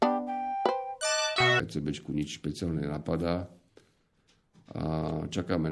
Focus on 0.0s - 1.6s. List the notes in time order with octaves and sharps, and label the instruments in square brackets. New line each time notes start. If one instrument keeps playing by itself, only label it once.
[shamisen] B3 D4 [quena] G4
[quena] G5
[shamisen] B4 C5
[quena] D#5 [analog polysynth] A5 D6 F#6
[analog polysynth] B2 F#4 E5 [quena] D#6